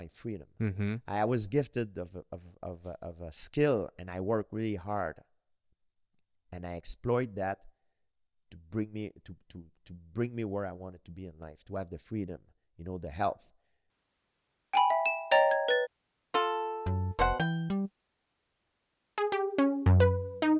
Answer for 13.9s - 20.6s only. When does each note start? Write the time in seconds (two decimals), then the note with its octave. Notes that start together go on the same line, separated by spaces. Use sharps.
14.73 G5 G#5 B5
14.90 E5
15.06 E7
15.31 C#5 D#5 G5 A#5 A6
15.51 G#6
15.68 B4 A6
16.34 F4 A4
16.86 F#2
17.19 F1 B2 C5 F#5
17.40 E3 G5
17.70 G3
19.18 G#4
19.32 G4
19.58 C#4
19.86 F#2
20.00 B4
20.42 D#4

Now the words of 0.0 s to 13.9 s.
my freedom. hmm I was gifted of a, of of of a skill, and I work really hard. and I exploit that to bring me to to to bring me where I wanted to be in life, to have the freedom, you know, the health.